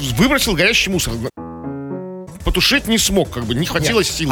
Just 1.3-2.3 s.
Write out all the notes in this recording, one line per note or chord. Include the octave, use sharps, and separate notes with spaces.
E2
C#3
F#3